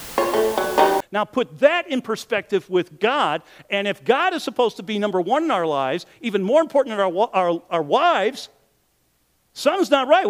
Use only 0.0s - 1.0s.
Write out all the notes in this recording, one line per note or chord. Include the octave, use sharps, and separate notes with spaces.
F4 C#5
A3
F#3
F#3 G3 D#4